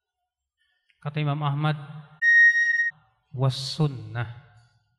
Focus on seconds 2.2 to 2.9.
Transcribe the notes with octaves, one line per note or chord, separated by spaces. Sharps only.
A#6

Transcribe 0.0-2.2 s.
Kata Imam Ahmad,